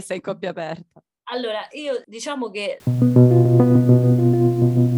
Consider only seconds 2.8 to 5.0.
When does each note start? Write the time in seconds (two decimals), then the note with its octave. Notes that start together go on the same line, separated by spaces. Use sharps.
2.87 B2
3.02 B3
3.16 B2
3.31 F4
3.45 B2
3.60 B3
3.75 B2
3.89 B2
4.04 B3
4.18 F4
4.33 F4
4.48 B2
4.62 B2
4.77 B2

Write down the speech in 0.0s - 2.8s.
sei in coppia aperta? Allora, io diciamo che